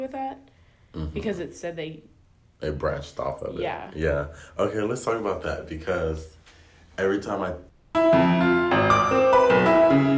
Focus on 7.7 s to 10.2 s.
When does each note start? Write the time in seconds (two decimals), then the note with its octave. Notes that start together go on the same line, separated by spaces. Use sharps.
7.95 E4
8.13 F2
8.41 F4
8.71 G#1
8.90 D6
9.11 C4
9.33 B4
9.50 B1
9.66 E4
9.90 C#3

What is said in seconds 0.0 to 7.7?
with that Mhm. because it said they They branched off of it. Yeah. Yeah. Okay, let's talk about that because every time I